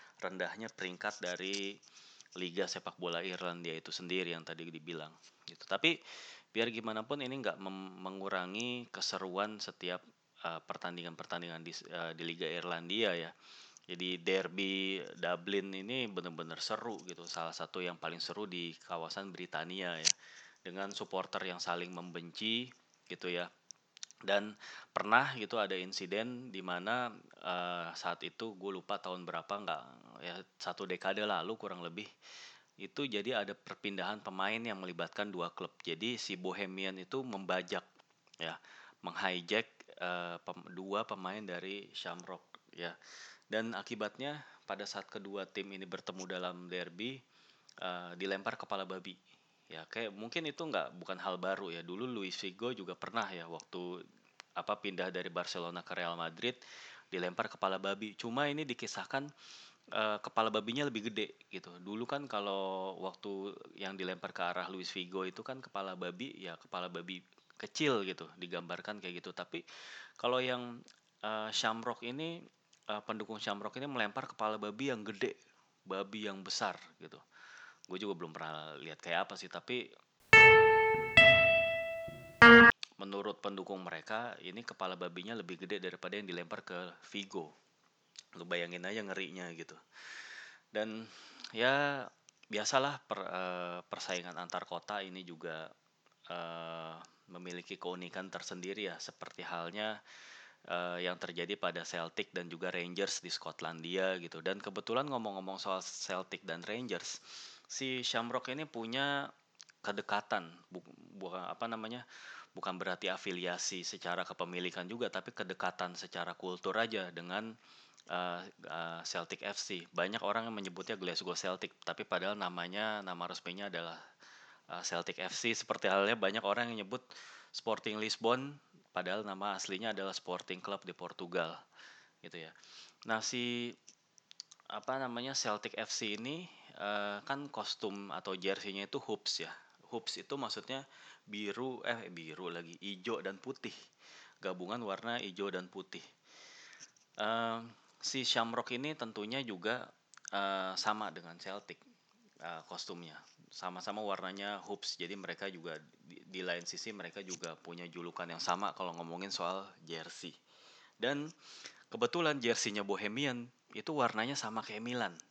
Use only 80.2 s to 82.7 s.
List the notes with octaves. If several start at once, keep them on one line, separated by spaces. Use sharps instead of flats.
A4
E5
A#3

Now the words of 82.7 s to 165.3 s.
menurut pendukung mereka ini kepala babinya lebih gede daripada yang dilempar ke Vigo. Lu bayangin aja ngerinya gitu. Dan ya biasalah per, uh, persaingan antar kota ini juga uh, memiliki keunikan tersendiri ya. Seperti halnya uh, yang terjadi pada Celtic dan juga Rangers di Skotlandia gitu. Dan kebetulan ngomong-ngomong soal Celtic dan Rangers si Shamrock ini punya kedekatan bu, bukan apa namanya bukan berarti afiliasi secara kepemilikan juga tapi kedekatan secara kultur aja dengan uh, Celtic FC banyak orang yang menyebutnya Glasgow Celtic tapi padahal namanya nama resminya adalah uh, Celtic FC seperti halnya banyak orang yang nyebut Sporting Lisbon padahal nama aslinya adalah Sporting Club di Portugal gitu ya. Nah si apa namanya Celtic FC ini uh, kan kostum atau jersey-nya itu hoops ya. Hoops itu maksudnya biru eh biru lagi hijau dan putih gabungan warna hijau dan putih. Uh, si Shamrock ini tentunya juga uh, sama dengan Celtic uh, kostumnya, sama-sama warnanya hoops. Jadi mereka juga di, di lain sisi mereka juga punya julukan yang sama kalau ngomongin soal jersey. Dan kebetulan jerseynya Bohemian itu warnanya sama kayak Milan,